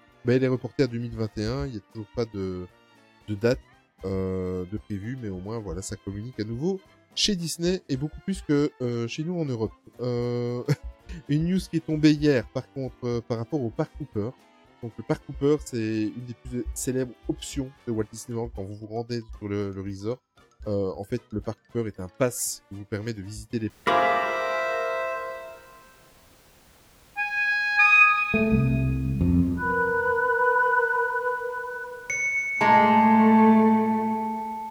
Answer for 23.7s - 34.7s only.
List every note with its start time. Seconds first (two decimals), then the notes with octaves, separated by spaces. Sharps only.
23.87 F4 G#4 A#4 C5 E5 B5 D6
27.17 G#5
27.79 D#6
28.34 A3
28.52 C2
29.21 F2
29.57 A#4 B4 B5 F#6
32.10 C#7
32.61 A#2 G#3 A3 A5